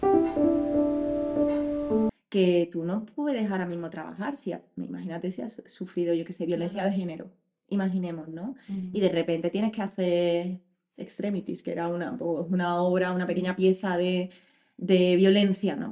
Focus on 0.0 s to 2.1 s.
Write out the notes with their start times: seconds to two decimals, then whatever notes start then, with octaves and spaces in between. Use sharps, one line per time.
0.03 G4
0.13 E4
0.36 D4
0.44 E4
0.74 D4
1.36 D4
1.90 A3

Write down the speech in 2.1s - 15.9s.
que tú no puedes ahora mismo trabajar. Si, imagínate si has sufrido, yo qué sé, violencia de género. Imaginemos, ¿no? Y de repente tienes que hacer Extremities, que era una, pues, una obra, una pequeña pieza de, de violencia, ¿no?